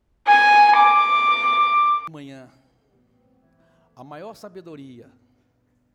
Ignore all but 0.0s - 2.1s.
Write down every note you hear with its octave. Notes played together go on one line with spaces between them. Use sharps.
G#5
D6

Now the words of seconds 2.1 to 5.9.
manhã. A maior sabedoria